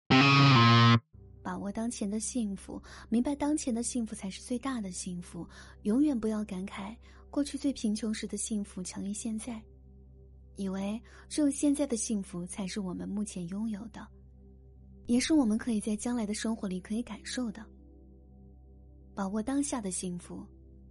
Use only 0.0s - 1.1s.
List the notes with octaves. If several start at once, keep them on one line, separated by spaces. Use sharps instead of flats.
C3
C#3
C3
A#2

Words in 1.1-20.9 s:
把握当前的幸福，明白当前的幸福才是最大的幸福。永远不要感慨过去最贫穷时的幸福强于现在，以为只有现在的幸福才是我们目前拥有的。也是我们可以在将来的生活里可以感受的。把握当下的幸福，